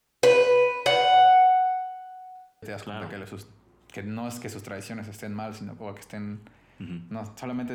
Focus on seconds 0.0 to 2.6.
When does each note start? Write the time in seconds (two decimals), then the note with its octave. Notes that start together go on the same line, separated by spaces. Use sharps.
0.23 B4
0.86 F#5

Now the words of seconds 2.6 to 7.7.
Te das cuenta que, que no es que sus tradiciones estén mal, sino que estén. No, solamente.